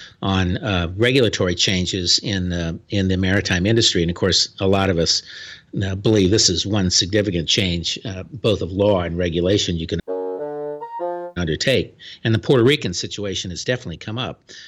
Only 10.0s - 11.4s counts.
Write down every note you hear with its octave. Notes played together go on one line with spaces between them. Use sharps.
F#2
D3
A#5
F3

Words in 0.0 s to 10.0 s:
on uh, regulatory changes in the in the maritime industry, and of course, a lot of us uh, believe this is one significant change, uh, both of law and regulation, you can